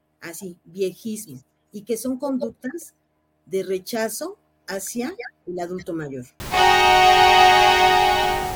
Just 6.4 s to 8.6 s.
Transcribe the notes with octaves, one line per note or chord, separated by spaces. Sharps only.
F#4 G#4 D#5 F#5 G5 A#5